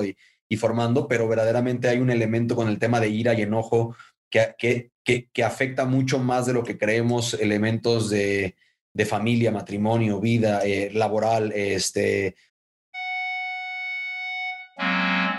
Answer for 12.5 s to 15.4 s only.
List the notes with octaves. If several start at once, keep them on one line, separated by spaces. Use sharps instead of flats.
F#5
F#3 G#3 A#3 C4 C#4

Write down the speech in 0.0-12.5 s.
y, formando, pero verdaderamente hay un elemento con el tema de ira y enojo que, que, que, afecta mucho más de lo que creemos, elementos de, de familia, matrimonio, vida eh, laboral, este,